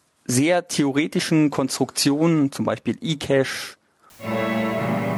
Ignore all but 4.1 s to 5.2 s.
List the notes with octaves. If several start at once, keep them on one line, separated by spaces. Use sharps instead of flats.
A#2 G3 A3 E4 C#5
A#2 C#3 E3 F#3 G3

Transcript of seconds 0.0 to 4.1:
sehr theoretischen Konstruktionen, zum Beispiel eCache